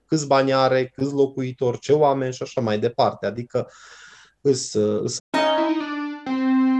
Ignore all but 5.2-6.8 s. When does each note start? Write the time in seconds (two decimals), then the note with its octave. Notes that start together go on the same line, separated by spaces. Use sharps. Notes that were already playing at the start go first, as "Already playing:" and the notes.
5.34 C#4 D#4 D#5
5.58 E4
5.69 D#4
5.80 D4
6.26 C4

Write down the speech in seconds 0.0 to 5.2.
câți bani are, câți locuitori, ce oameni și așa mai departe. Adică, sunt